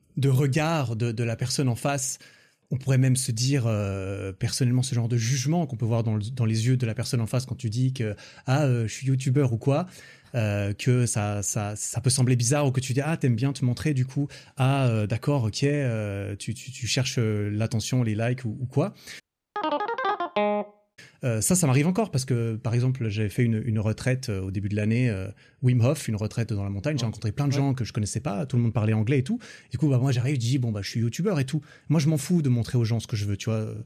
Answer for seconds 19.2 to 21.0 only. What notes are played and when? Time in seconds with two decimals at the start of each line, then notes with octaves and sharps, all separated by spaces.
19.56 G#4
19.63 D#4
19.71 D4
19.80 G#4
19.88 A#4
19.98 C5
20.05 G4
20.09 G#4
20.20 F4
20.36 G#3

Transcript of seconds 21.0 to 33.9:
euh, ça, ça m'arrive encore parce que, par exemple, j'avais fait une, une retraite euh, au début de l'année, euh, Wim Hof, une retraite dans la montagne. J'ai rencontré plein de gens que je connaissais pas, tout le monde parlait anglais et tout. du coup, bah, moi, j'arrive, je dis, bon, bah, je suis youtubeur et tout. Moi, je m'en fous de montrer aux gens ce que je veux, tu vois,